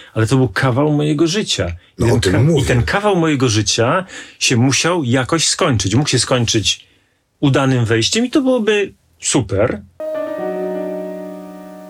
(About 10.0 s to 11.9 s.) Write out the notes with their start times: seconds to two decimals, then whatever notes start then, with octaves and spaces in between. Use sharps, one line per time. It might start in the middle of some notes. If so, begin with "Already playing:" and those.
Already playing: D#4 D#5
10.15 D4 D5
10.27 D#4
10.38 F#3 F#4
10.63 D#4
10.75 D4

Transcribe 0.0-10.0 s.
ale to był kawał mojego życia. I, no, ten, ka- I ten kawał mojego życia się musiał jakoś skończyć. Mógł się skończyć udanym wejściem i to byłoby super,